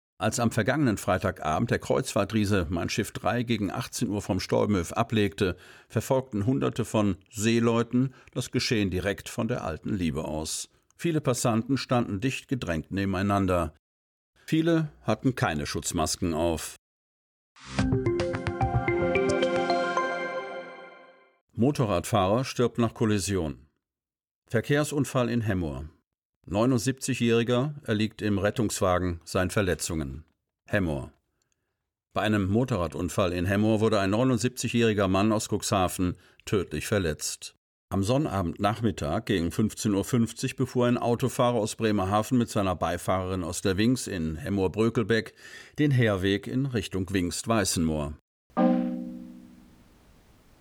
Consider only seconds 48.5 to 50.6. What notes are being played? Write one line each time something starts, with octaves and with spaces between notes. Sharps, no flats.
F#3 G#3 A#3 B3 D#4 C5